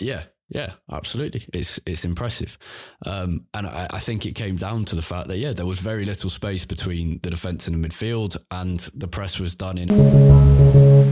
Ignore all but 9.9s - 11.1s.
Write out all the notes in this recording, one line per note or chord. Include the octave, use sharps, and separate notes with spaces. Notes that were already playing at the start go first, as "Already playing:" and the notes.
Already playing: G#3
C#3
C#3
C#2
C#2
C#3
C#3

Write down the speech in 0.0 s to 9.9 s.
Yeah. Yeah, absolutely. It's it's impressive, um, and I, I, think it came down to the fact that yeah, there was very little space between the defence and the midfield, and the press was done in